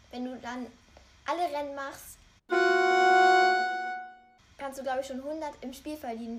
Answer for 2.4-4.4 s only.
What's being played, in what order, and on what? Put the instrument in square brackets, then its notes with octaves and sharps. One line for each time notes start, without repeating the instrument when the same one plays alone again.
[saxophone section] F4 F#4 [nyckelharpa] F#5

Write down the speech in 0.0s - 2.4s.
Wenn du dann alle Rennen machst,